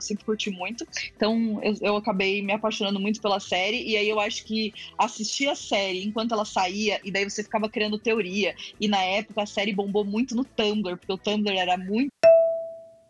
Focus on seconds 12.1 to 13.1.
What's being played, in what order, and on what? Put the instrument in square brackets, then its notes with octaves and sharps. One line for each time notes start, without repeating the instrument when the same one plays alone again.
[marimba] E5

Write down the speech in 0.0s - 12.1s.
Eu sempre curti muito. Então, eu, eu acabei me apaixonando muito pela série, e aí eu acho que assistir a série enquanto ela saía, e daí você ficava criando teoria, e na época a série bombou muito no Tumblr, porque o Tumblr era muito